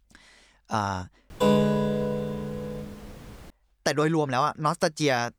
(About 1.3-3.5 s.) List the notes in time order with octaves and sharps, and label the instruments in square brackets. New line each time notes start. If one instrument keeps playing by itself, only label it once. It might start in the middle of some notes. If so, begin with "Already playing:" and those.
[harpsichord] D3 G#3 B4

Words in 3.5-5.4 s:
แต่โดยรวมแล้วอะ nostalgia